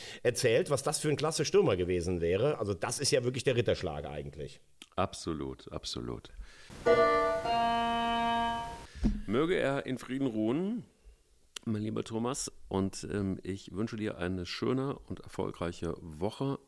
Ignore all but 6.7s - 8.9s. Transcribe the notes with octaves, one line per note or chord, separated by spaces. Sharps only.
D4 A#4 E5
A#3 F5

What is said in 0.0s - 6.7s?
erzählt, was das für ein klasse Stürmer gewesen wäre. Also das ist ja wirklich der Ritterschlag eigentlich. Absolut, absolut.